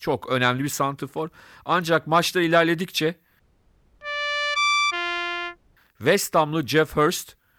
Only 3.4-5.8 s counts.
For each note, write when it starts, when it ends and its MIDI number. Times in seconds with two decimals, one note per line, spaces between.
4.04 4.55 74
4.56 4.92 86
4.92 5.49 65